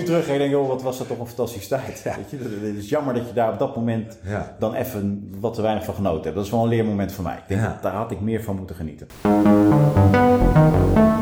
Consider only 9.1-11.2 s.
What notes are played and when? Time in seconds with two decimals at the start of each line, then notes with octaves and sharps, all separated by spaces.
9.25 G#2
9.45 G#2
9.71 D3
9.96 G2
10.14 B3
10.41 F1
10.56 D#3
10.74 F#1
10.96 A3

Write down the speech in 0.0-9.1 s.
nu terugga, denk ik, oh, wat was dat toch een fantastische tijd. Weet je? Het is jammer dat je daar op dat moment Ja. dan even wat te weinig van genoten hebt. Dat is wel een leermoment voor mij. Ik denk dat daar had ik meer van moeten genieten.